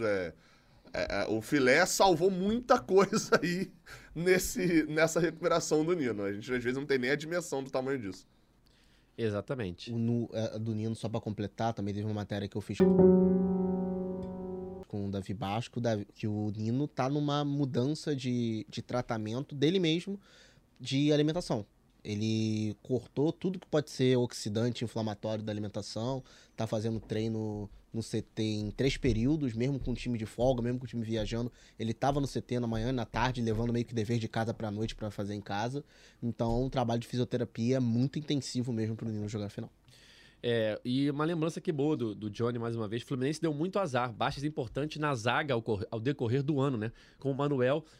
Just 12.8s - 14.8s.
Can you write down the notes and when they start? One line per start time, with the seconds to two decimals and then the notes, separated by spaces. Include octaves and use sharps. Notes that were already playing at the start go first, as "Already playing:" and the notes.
Already playing: F#3 G3
12.99 F#3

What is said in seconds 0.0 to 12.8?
É, é, é, o filé salvou muita coisa aí nesse, nessa recuperação do Nino. A gente às vezes não tem nem a dimensão do tamanho disso. Exatamente. O Nu- é, do Nino, só pra completar, também teve uma matéria que eu fiz